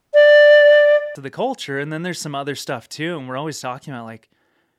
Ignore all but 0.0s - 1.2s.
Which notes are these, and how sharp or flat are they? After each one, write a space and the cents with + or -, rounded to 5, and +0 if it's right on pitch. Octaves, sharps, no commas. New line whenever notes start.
D5 +10